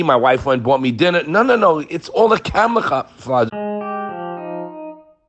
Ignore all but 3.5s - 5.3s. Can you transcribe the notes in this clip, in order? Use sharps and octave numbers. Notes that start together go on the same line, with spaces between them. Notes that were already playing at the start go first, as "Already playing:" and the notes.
G#3
G4
F3
D#4